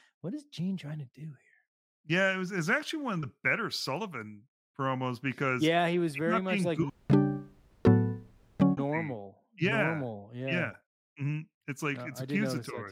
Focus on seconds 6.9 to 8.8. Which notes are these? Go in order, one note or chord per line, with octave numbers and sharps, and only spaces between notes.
C#3 G3 D4 G4
A2 F#3 B3 F#4 A4
D3 F#3 C#4